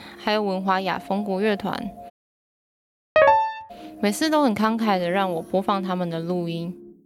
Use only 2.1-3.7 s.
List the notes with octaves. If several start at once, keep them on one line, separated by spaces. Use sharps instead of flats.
D#5
C#5
A5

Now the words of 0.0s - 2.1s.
还有文华雅风国乐团，